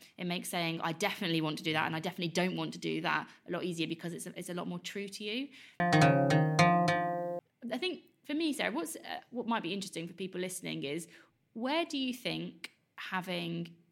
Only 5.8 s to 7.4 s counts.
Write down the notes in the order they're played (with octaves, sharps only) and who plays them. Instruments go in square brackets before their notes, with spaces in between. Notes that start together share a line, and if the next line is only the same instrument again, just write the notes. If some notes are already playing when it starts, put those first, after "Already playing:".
Already playing: [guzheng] F3
D#3
C#3
D#3
F3
F3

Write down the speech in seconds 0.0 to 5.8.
It makes saying I definitely want to do that and I definitely don't want to do that a lot easier because it's a, it's a lot more true to you.